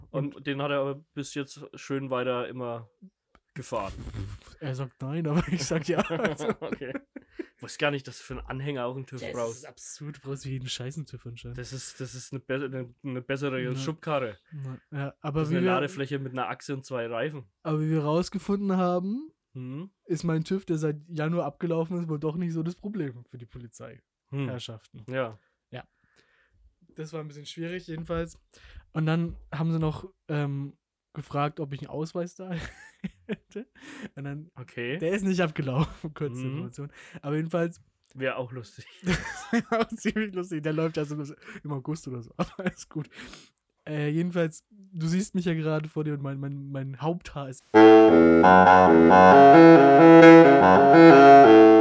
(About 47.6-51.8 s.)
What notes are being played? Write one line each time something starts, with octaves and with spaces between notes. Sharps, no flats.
A2
E2
F#2
F#2
E2
F#2
C#3
E3
C#3
E3
E3
C#3
F#2
C#3
E3
C#3
A2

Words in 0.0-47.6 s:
Und, den hat er aber bis jetzt schön weiter immer gefahren. Er sagt nein, aber ich sag ja. Also, okay. Ich wusste gar nicht, dass du für einen Anhänger auch einen TÜV das ist brauchst. absurd, du brauchst jeden scheißen TÜV anscheinend. Das ist, das ist eine, be eine, eine bessere Ja. Schubkarre. Ja, aber, Das ist eine wir, Ladefläche mit einer Achse und zwei Reifen. aber wie wir rausgefunden haben, Hm. ist mein TÜV, der seit Januar abgelaufen ist, wohl doch nicht so das Problem für die Hm. Polizeiherrschaften. Ja. Das war ein bisschen schwierig, jedenfalls. Und dann haben sie noch ähm, gefragt, ob ich einen Ausweis da hätte. Und dann, Okay. der ist nicht abgelaufen, kurze Mhm. Information. Aber jedenfalls, Wäre auch lustig. auch ziemlich lustig. Der läuft also im August oder so. Aber ist gut. Äh, jedenfalls, du siehst mich ja gerade vor dir und mein, mein, mein Haupthaar ist